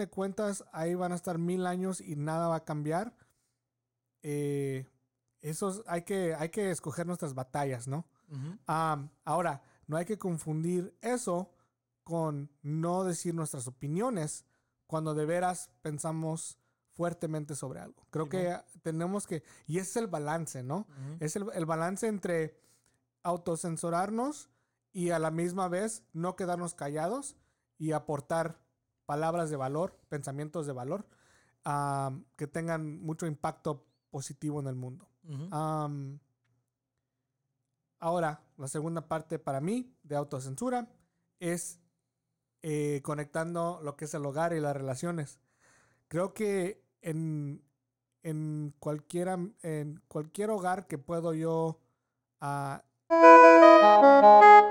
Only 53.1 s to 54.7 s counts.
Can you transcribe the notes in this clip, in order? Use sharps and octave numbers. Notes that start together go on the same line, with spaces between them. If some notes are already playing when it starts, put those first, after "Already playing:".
Already playing: E4
B4
E4
D#5
G#3
C#4
G#3
G#4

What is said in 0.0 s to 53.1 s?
de cuentas ahí van a estar mil años y nada va a cambiar. Eh, hay que, hay que escoger nuestras batallas, ¿no? ahora, no hay que confundir eso con no decir nuestras opiniones cuando de veras pensamos fuertemente sobre algo. Creo que tenemos que, y ese es el balance, ¿no? Es el, el balance entre autocensurarnos y a la misma vez no quedarnos callados y aportar palabras de valor, pensamientos de valor, que tengan mucho impacto positivo en el mundo. Ahora, la segunda parte para mí de autocensura es eh, conectando lo que es el hogar y las relaciones. Creo que en, en, cualquiera, en cualquier hogar que puedo yo, ah,